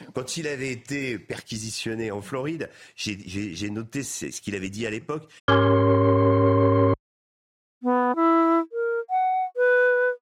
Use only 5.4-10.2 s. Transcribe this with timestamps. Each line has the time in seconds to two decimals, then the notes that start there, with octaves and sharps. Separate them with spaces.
5.48 G#2 C#4 G4 A#4 C#5 C6
7.83 B3
8.15 E4
8.72 A#4
9.10 F#5
9.57 B4